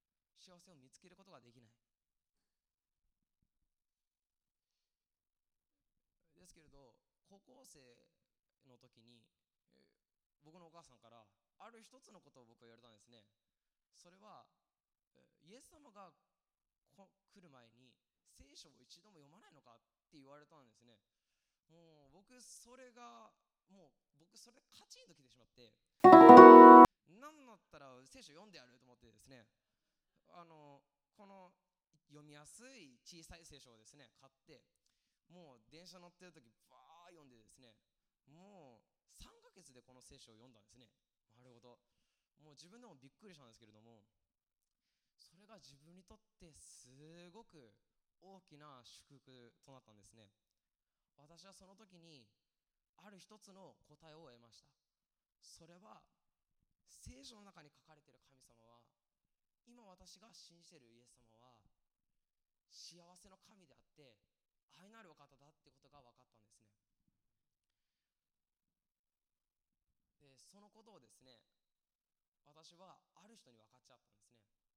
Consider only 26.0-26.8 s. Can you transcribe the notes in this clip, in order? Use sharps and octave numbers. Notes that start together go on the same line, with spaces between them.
F#4
E4
A#4
B3
F#4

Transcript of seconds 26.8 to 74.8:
何だったら聖書読んでやると思ってですね。あのこの読みやすい小さい聖書をですね買ってもう電車乗ってる時バ読んでですね もう3ヶ月でこの聖書を読んだんですね。丸ごともう自分でもびっくりしたんですけれどもそれが自分にとってすごく大きな祝福となったんですね。私はその時にある一つの答えを得ました。それは聖書の中に書かれている神様は今私が信じているイエス様は幸せの神であって愛なるお方だってことが分かったんですね。でそのことをですね私はある人に分かっちゃったんですね。